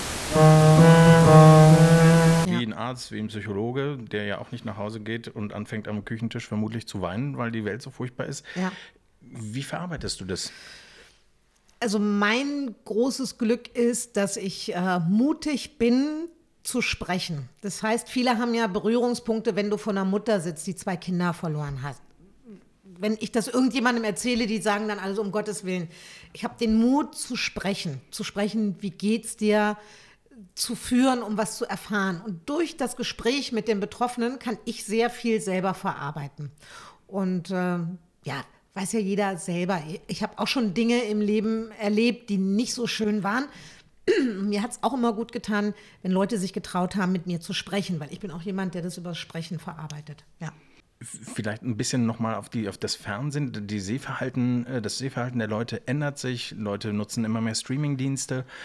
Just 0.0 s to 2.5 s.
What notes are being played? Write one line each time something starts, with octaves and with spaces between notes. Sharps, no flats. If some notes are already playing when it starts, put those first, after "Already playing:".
D#3
E3
D#3
E3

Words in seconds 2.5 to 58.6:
Ja. Wie ein Arzt, wie ein Psychologe, der ja auch nicht nach Hause geht und anfängt am Küchentisch vermutlich zu weinen, weil die Welt so furchtbar ist. Ja. Wie verarbeitest du das? Also mein großes Glück ist, dass ich äh, mutig bin zu sprechen. Das heißt, viele haben ja Berührungspunkte, wenn du von einer Mutter sitzt, die zwei Kinder verloren hat. Wenn ich das irgendjemandem erzähle, die sagen dann alles um Gottes Willen. Ich habe den Mut zu sprechen, zu sprechen, wie geht's dir, zu führen, um was zu erfahren. Und durch das Gespräch mit den Betroffenen kann ich sehr viel selber verarbeiten. Und äh, ja, weiß ja jeder selber. Ich habe auch schon Dinge im Leben erlebt, die nicht so schön waren. mir hat es auch immer gut getan, wenn Leute sich getraut haben, mit mir zu sprechen, weil ich bin auch jemand, der das über das Sprechen verarbeitet. Ja. Vielleicht ein bisschen nochmal auf, die, auf das Fernsehen. Die Sehverhalten, äh, das Sehverhalten der Leute ändert sich. Leute nutzen immer mehr Streamingdienste.